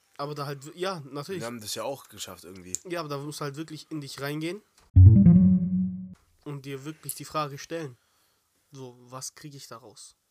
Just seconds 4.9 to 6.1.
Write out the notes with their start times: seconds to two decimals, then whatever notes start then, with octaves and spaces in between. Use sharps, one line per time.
4.96 F#2
5.06 A2
5.16 G3
5.26 F3
5.36 F#3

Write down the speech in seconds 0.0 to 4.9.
Aber da halt, ja, natürlich. Wir haben das ja auch geschafft irgendwie. Ja, aber da musst du halt wirklich in dich reingehen